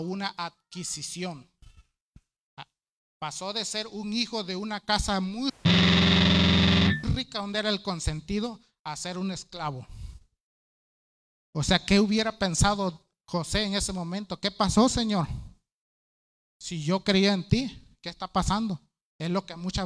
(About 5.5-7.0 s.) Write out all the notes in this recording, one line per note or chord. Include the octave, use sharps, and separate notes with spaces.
F2 G3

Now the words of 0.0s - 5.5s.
una adquisición. Ah, pasó de ser un hijo de una casa muy